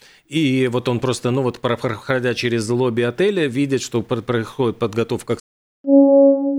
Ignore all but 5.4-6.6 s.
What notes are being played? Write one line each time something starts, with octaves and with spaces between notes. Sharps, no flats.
C#4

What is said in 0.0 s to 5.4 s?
и вот он просто, ну вот проходя через лобби отеля, видит, что происходит подготовка к